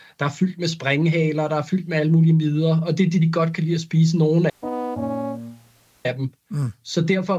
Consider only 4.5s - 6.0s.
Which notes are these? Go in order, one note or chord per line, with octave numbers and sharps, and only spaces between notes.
B3 D#4
A#2 C#4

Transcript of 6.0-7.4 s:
af dem. Mm. Så derfor